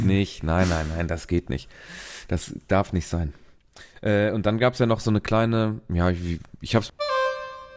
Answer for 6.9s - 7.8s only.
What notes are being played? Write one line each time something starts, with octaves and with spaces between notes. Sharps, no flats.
D5
C5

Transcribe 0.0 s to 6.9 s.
nicht. Nein, nein, nein, das geht nicht. Das darf nicht sein. Äh, und dann gab es ja noch so eine kleine, ja, ich, ich habe es